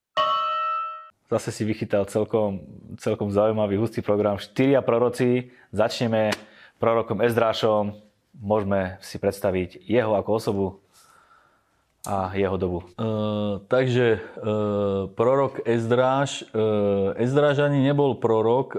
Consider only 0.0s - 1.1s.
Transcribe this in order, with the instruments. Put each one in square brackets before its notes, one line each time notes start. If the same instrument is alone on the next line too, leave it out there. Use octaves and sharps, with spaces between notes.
[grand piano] D#5 F#7 [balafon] C#6 [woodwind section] E6